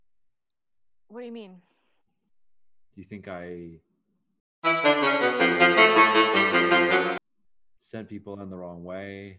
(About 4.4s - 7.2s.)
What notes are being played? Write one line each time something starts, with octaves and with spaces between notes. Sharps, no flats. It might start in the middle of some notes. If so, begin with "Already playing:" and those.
E3 E4
D3 D4
C#3 C#4
B2 B3
F2 F3
F2 F3
A2 A3
A2 A3
A2 A3
G2 G3
F2 F3
F2 F3
F#2 F#3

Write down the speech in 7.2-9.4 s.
sent people in the wrong way?